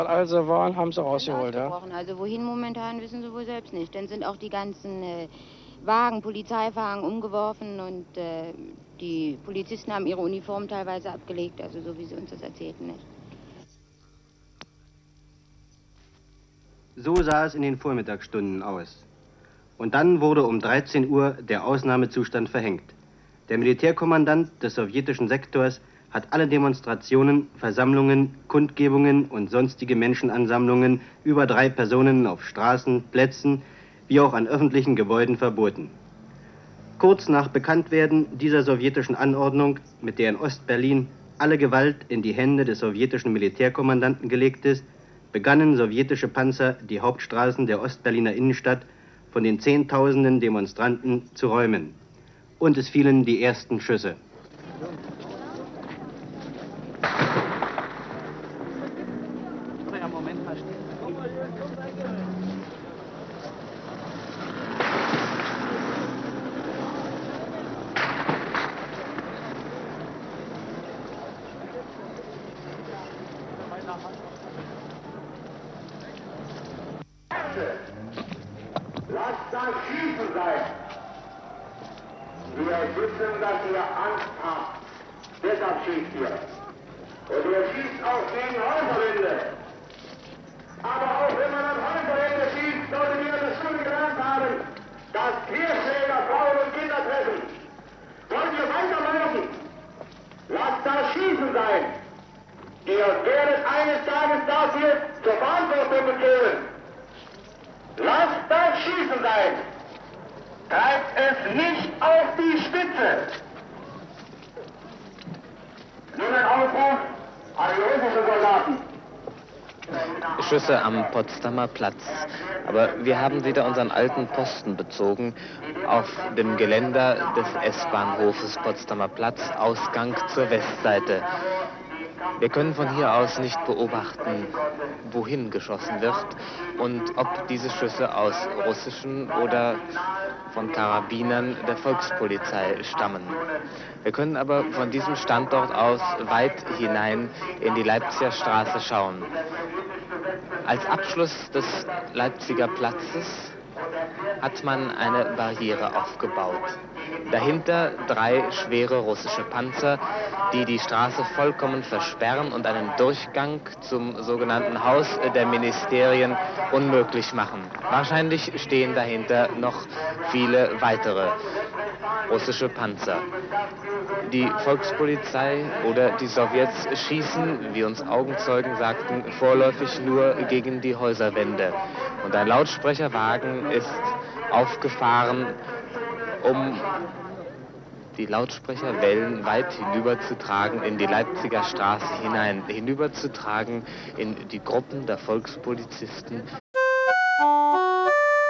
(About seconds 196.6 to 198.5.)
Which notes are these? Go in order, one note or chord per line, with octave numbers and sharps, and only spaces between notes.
C5
F#5
D4
F#4
D5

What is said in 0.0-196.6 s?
weil alle sie waren, haben sie rausgeholt. Ja. Also wohin momentan wissen sie wohl selbst nicht. Dann sind auch die ganzen äh, Wagen, Polizeiwagen umgeworfen und äh, die Polizisten haben ihre Uniform teilweise abgelegt, also so wie sie uns das erzählten. Nicht? So sah es in den Vormittagsstunden aus. Und dann wurde um 13 Uhr der Ausnahmezustand verhängt. Der Militärkommandant des sowjetischen Sektors hat alle Demonstrationen, Versammlungen, Kundgebungen und sonstige Menschenansammlungen über drei Personen auf Straßen, Plätzen wie auch an öffentlichen Gebäuden verboten. Kurz nach Bekanntwerden dieser sowjetischen Anordnung, mit der in Ostberlin alle Gewalt in die Hände des sowjetischen Militärkommandanten gelegt ist, begannen sowjetische Panzer die Hauptstraßen der Ostberliner Innenstadt von den Zehntausenden Demonstranten zu räumen. Und es fielen die ersten Schüsse. Lasst das Schießen sein. Wir wissen, dass ihr Angst habt. Deshalb schießt ihr. Und ihr schießt auch gegen Häuserwände. Aber auch wenn man an Häuserwände schießt, sollten wir in der Schule gelernt haben, dass Querschläger Frauen und Kinder treffen. Wollt ihr weiterlaufen? Lasst das Schießen sein. Ihr werdet eines Tages dafür zur Verantwortung bekehren. Lasst das Schießen sein. Treibt es nicht auf die Spitze. Nun ein Aufruf an die russischen Soldaten. Schüsse am Potsdamer Platz. Aber wir haben wieder unseren alten Posten bezogen auf dem Geländer des S-Bahnhofes Potsdamer Platz, Ausgang zur Westseite. Wir können von hier aus nicht beobachten, wohin geschossen wird und ob diese Schüsse aus russischen oder von Karabinern der Volkspolizei stammen. Wir können aber von diesem Standort aus weit hinein in die Leipziger Straße schauen. Als Abschluss des Leipziger Platzes hat man eine Barriere aufgebaut. Dahinter drei schwere russische Panzer, die die Straße vollkommen versperren und einen Durchgang zum sogenannten Haus der Ministerien unmöglich machen. Wahrscheinlich stehen dahinter noch viele weitere russische Panzer. Die Volkspolizei oder die Sowjets schießen, wie uns Augenzeugen sagten, vorläufig nur gegen die Häuserwände. Und ein Lautsprecherwagen ist aufgefahren, um die Lautsprecherwellen weit hinüberzutragen in die Leipziger Straße hinein, hinüberzutragen in die Gruppen der Volkspolizisten,